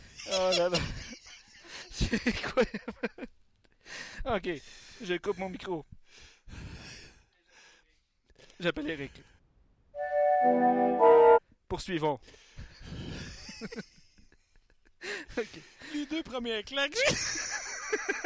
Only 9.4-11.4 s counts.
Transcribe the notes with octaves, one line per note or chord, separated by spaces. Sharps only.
D5 F#5
E3 G3 B3
B3 D#4 A#4 E5 A5 B5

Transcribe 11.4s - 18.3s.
Poursuivons. Les deux premières claques.